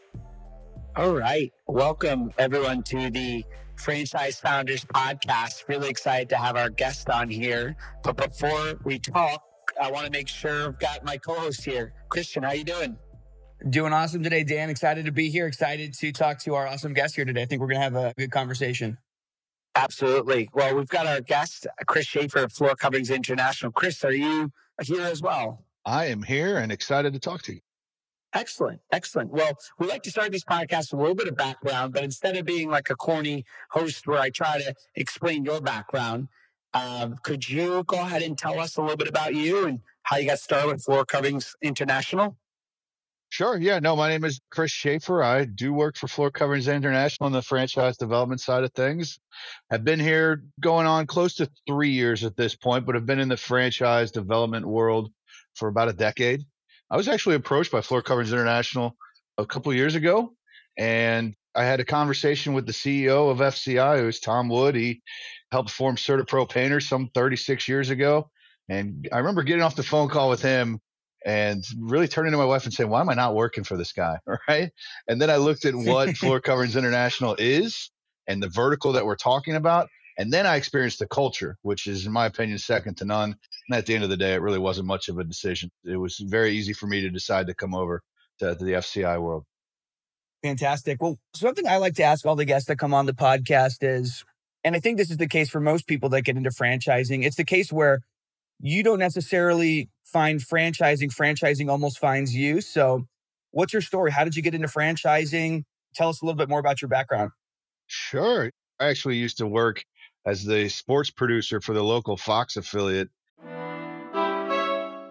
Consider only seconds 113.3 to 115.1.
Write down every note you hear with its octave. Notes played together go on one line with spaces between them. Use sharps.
E3 B3 D4
G3 C#4 E4 G4
C#5 E5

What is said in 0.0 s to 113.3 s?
All right. Welcome, everyone, to the Franchise Founders Podcast. Really excited to have our guest on here. But before we talk, I want to make sure I've got my co-host here. Christian, how you doing? Doing awesome today, Dan. Excited to be here. Excited to talk to our awesome guest here today. I think we're going to have a good conversation. Absolutely. Well, we've got our guest, Chris Shaffer of Floor Coverings International. Chris, are you here as well? I am here and excited to talk to you. Excellent. Excellent. Well, we like to start these podcasts with a little bit of background, but instead of being like a corny host where I try to explain your background, um, could you go ahead and tell us a little bit about you and how you got started with Floor Coverings International? Sure. Yeah. No, my name is Chris Shaffer. I do work for Floor Coverings International on the franchise development side of things. I've been here going on close to three years at this point, but I've been in the franchise development world for about a decade. I was actually approached by Floor Coverings International a couple years ago, and I had a conversation with the CEO of FCI, who's Tom Wood. He helped form CertaPro Painters some 36 years ago. And I remember getting off the phone call with him and really turning to my wife and saying, why am I not working for this guy? Right. And then I looked at what Floor Coverings International is and the vertical that we're talking about. And then I experienced the culture, which is, in my opinion, second to none. And at the end of the day, it really wasn't much of a decision. It was very easy for me to decide to come over to, to the FCI world. Fantastic. Well, something I like to ask all the guests that come on the podcast is, and I think this is the case for most people that get into franchising, it's the case where you don't necessarily find franchising, franchising almost finds you. So, what's your story? How did you get into franchising? Tell us a little bit more about your background. Sure. I actually used to work as the sports producer for the local Fox affiliate